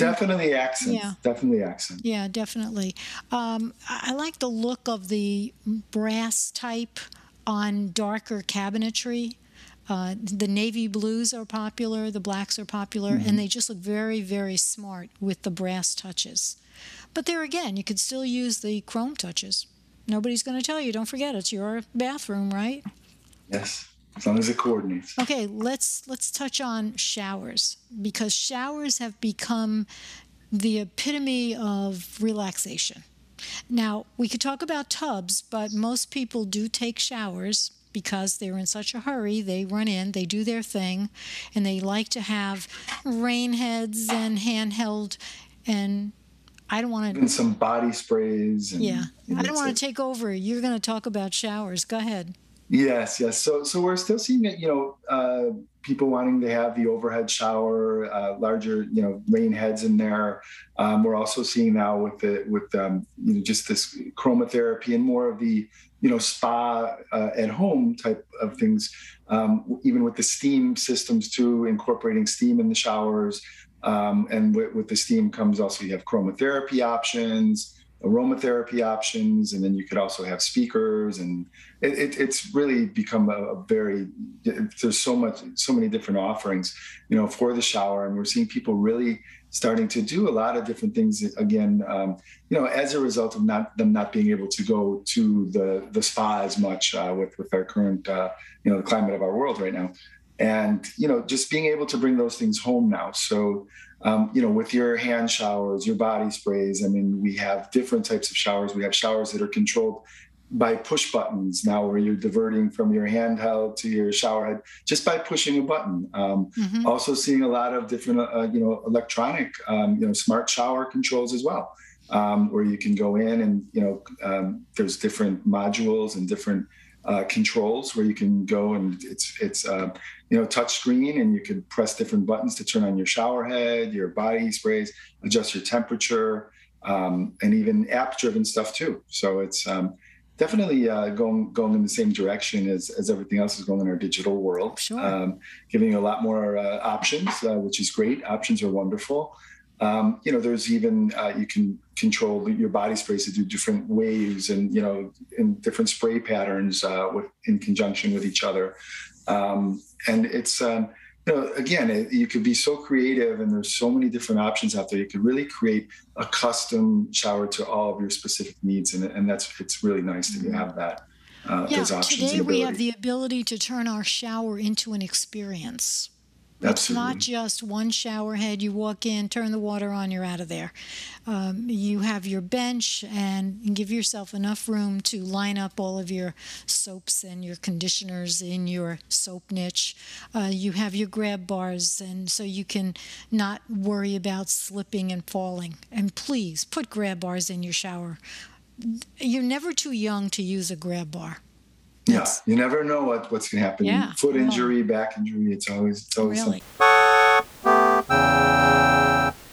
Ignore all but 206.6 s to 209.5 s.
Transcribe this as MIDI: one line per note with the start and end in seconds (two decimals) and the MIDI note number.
206.81 207.39 69
206.81 207.39 73
206.81 207.39 78
206.81 207.39 85
206.81 207.39 87
207.65 207.99 57
207.65 207.99 59
207.65 207.99 67
208.10 209.28 40
208.10 209.28 49
208.10 209.28 79
208.10 209.28 88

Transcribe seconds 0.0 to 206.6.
definitely accent. Yeah. Definitely accent. Yeah, definitely. Um, I like the look of the brass type on darker cabinetry. Uh, the navy blues are popular, the blacks are popular, mm-hmm. and they just look very, very smart with the brass touches. But there again, you could still use the chrome touches. Nobody's going to tell you. Don't forget, it's your bathroom, right? Yes as long as it coordinates. Okay, let's let's touch on showers because showers have become the epitome of relaxation. Now, we could talk about tubs, but most people do take showers because they're in such a hurry. They run in, they do their thing, and they like to have rain heads and handheld and I don't want to. And some body sprays. And, yeah. I don't want to take over. You're going to talk about showers. Go ahead. Yes, yes. So, so we're still seeing it. You know, uh, people wanting to have the overhead shower, uh, larger, you know, rain heads in there. Um, we're also seeing now with the with um, you know just this chromotherapy and more of the you know spa uh, at home type of things. Um, even with the steam systems too, incorporating steam in the showers. Um, and with, with, the steam comes also you have chromotherapy options aromatherapy options, and then you could also have speakers, and it, it, it's really become a, a, very there's so much so many different offerings, you know, for the shower, and we're seeing people really starting to do a lot of different things again um, you know as a result of not them not being able to go to the the spa as much uh, with with our current uh, you know the climate of our world right now. And you know just being able to bring those things home now. So um, you know with your hand showers your body sprays i mean we have different types of showers we have showers that are controlled by push buttons now where you're diverting from your handheld to your shower head just by pushing a button um, mm-hmm. also seeing a lot of different uh, you know electronic um, you know smart shower controls as well um, where you can go in and you know um, there's different modules and different uh, controls where you can go and it's it's uh, you know touch screen and you can press different buttons to turn on your shower head your body sprays adjust your temperature um, and even app driven stuff too. So it's um, definitely uh, going going in the same direction as, as everything else is going in our digital world. Sure. um, giving you a lot more uh, options uh, which is great. Options are wonderful um, you know, there's even uh, you can control your body sprays to do different waves and you know in different spray patterns uh, with in conjunction with each other. Um, and it's um, you know again it, you could be so creative and there's so many different options out there. You could really create a custom shower to all of your specific needs, and, and that's it's really nice that you mm-hmm. have that. Uh, yeah, today we have the ability to turn our shower into an experience. It's not just one shower head. You walk in, turn the water on, you're out of there. Um, you have your bench and give yourself enough room to line up all of your soaps and your conditioners in your soap niche. Uh, you have your grab bars, and so you can not worry about slipping and falling. And please put grab bars in your shower. You're never too young to use a grab bar. Yeah, you never know what, what's going to happen. Yeah, Foot injury, back injury, it's always it's always really?